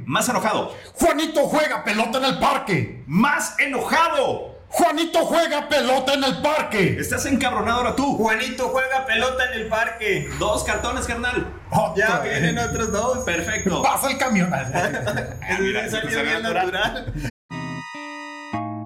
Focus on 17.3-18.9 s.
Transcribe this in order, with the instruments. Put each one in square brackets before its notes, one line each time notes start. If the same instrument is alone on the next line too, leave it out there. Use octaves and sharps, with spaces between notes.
[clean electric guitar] E2 C3 D#4 [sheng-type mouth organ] A#5 B5 D#6
[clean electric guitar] D4
[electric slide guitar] A2 D#4 D#5 [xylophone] F5 G#5 C#6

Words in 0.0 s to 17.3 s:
Más enojado. Juanito juega pelota en el parque. Más enojado. Juanito juega pelota en el parque. Estás encabronado ahora tú. Juanito juega pelota en el parque. Dos cartones, carnal. Ya vienen otros dos. Perfecto. Pasa el camión. Ah, mira, salió natural.